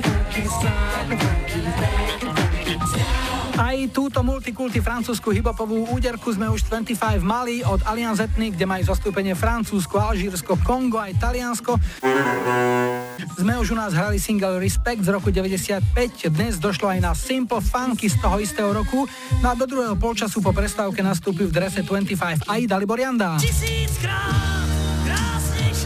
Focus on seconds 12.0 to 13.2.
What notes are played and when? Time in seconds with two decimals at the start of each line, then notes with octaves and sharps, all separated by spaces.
12.04 C3
12.14 C#3
12.24 B2
12.33 F#2
12.43 B2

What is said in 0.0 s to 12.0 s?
Túto multikulty francúzsku hibopovú úderku sme už 25 mali od Allianz Ethnic, kde majú zastúpenie Francúzsko, Alžírsko, Kongo aj Taliansko.